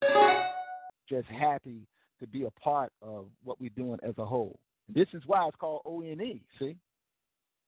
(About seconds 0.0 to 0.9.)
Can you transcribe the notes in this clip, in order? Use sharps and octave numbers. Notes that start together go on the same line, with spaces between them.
C#5
D4
G#4
F#4
F#5